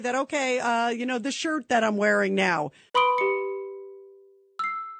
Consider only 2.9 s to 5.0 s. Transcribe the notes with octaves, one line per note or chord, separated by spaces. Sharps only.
B4 B5 C6 D#6 D7 G7
G4 C#7
E6 C7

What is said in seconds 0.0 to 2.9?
that, okay, uh, you know, the shirt that I'm wearing now,